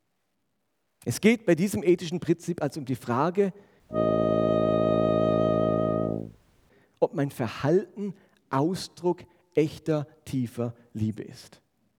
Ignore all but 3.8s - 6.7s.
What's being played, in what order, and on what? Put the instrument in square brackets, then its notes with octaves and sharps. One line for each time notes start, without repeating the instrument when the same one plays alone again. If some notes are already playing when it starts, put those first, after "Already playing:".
[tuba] A1 [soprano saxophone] D#5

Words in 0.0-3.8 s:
Es geht bei diesem ethischen Prinzip also um die Frage,